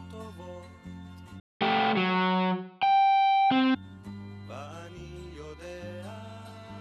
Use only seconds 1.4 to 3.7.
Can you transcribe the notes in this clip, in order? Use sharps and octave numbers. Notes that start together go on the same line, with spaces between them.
A3 G4
F#3
G5
C4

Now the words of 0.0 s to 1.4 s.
טובות,